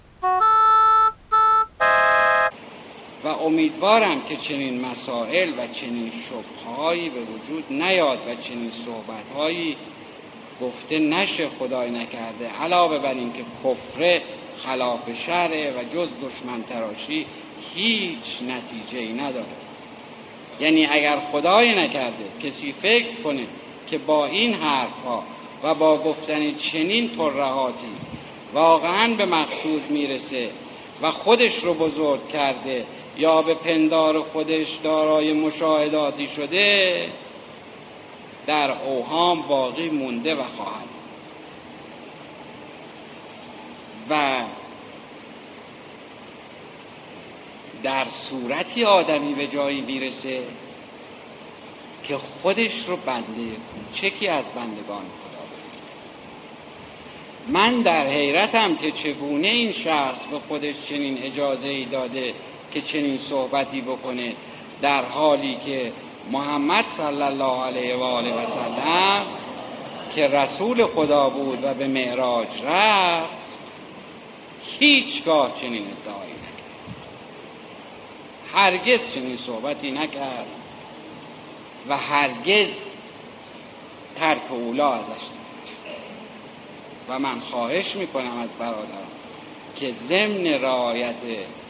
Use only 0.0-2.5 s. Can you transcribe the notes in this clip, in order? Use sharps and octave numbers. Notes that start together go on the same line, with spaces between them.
F#4
A4
A4
C5 D#5 E5 G#5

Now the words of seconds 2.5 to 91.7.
و امیدوارم که چنین مسائل و چنین شبههایی به وجود نیاد و چنین صحبتهایی گفته نشه خدای نکرده. علاوه بر اینکه کفر خلاف شرع و جز دشمن تراشی هیچ نتیجه ای نداره. یعنی اگر خدای نکرده کسی فکر کنه که با این حرفها و با گفتن چنین ترهاتی واقعا به مقصود می‌رسه و خودش رو بزرگ کرده یا به پندار خودش دارای مشاهداتی شده در اوهام باقی مونده و خواهد و در صورتی آدمی به جایی می‌رسه که خودش رو بنده کوچکی از بندگان خدا من در حیرتم که چگونه این شخص به خودش چنین اجازه ای داده که چنین صحبتی بکنه در حالی که محمد صلی الله علیه و آله و سلم که رسول خدا بود و به معراج رفت هیچگاه چنین ادعایی نکرد. هرگز چنین صحبتی نکرد و هرگز ترک اولا ازش و من خواهش می‌کنم از برادران که ضمن رعایت